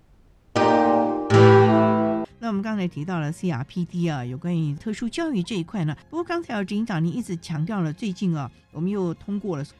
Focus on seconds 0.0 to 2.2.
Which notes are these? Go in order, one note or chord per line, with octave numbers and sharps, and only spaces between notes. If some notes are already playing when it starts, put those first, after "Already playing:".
A#2 D#4 G4
A2 E3 G4
E4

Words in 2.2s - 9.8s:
那我们刚才提到了 CRPD 啊，有关于特殊教育这一块呢。不过刚才啊执行长您一直强调了，最近啊，我们又通过了。